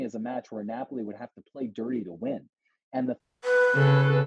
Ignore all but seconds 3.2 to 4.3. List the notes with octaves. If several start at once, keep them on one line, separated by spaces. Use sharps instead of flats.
B4
C#3 A4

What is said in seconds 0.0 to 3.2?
as a match where Napoli would have to play dirty to win. And the